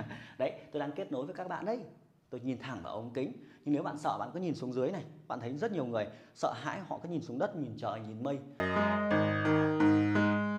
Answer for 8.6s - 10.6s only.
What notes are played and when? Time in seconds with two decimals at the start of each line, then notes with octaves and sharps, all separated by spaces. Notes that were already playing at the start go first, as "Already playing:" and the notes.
Already playing: F#2 D#5
8.76 G#3
9.11 G#1
9.45 D#3
9.80 G#2
10.15 G#3